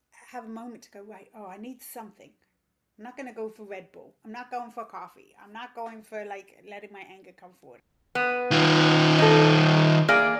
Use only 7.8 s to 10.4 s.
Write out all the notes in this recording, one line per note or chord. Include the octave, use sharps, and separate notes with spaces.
B3
D#3 F4
D#4 A4
A#3 G#4 D5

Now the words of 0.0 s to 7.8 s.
have a moment to go right oh i need something. I'm not going to go for red bull. I'm not going for coffee. I'm not going for like letting my anger come forward.